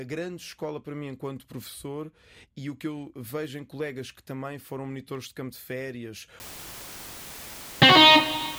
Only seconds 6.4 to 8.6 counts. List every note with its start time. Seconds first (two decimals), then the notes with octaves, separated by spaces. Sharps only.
7.83 C4
7.89 F#4
7.95 D#4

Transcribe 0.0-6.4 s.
a grande escola para mim, enquanto professor, e o que eu vejo em colegas que também foram monitores de campo de férias